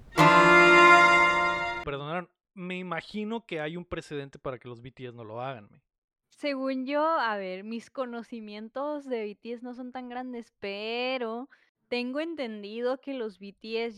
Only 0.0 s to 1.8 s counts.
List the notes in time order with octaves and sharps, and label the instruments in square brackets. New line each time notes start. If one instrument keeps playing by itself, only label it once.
[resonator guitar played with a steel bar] E3 F3 D4 [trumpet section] F4 [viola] F5 A#5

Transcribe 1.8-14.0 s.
perdonaron. Me imagino que hay un precedente para que los BTS no lo hagan. me. Según yo, a ver, mis conocimientos de BTS no son tan grandes, pero tengo entendido que los BTS